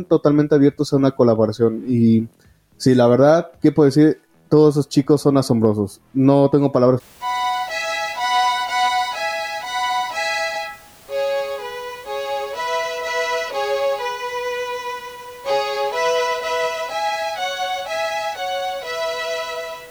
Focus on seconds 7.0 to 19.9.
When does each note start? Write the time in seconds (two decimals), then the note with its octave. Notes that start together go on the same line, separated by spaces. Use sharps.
7.22 F#5 B5
7.70 E5 G#5
8.19 F#5 B5
8.68 F#5 B5
9.16 E5 G#5
9.64 F#5 B5
10.13 E5 G#5
11.09 G#4 C#5
11.59 B4
12.06 G#4 C#5
12.56 B4 E5
13.03 B4 E5
13.52 G#4 C#5
14.01 B4
15.46 G#4 C#5
15.94 B4 E5
16.43 B4 E5
16.91 E5 G#5
17.39 C#5 F#5
17.88 E5 G#5
18.36 C#5 F#5
18.85 B4 E5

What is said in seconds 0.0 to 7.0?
totalmente abiertos a una colaboración. Y sí, la verdad, ¿qué puedo decir? Todos esos chicos son asombrosos. No tengo palabras